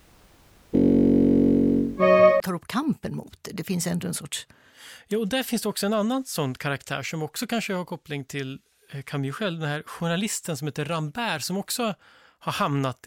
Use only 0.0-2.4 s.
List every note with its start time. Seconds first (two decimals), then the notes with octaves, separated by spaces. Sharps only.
0.74 F#1
1.99 F#3 C#5 D#5